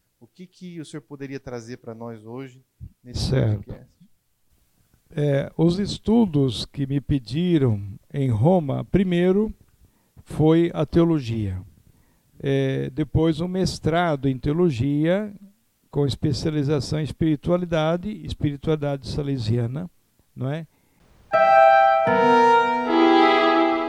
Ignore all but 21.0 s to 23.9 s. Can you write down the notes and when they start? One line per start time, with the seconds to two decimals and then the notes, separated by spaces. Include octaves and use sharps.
21.33 E5 G5
22.07 B3 A#4
22.88 E4 G4 G#4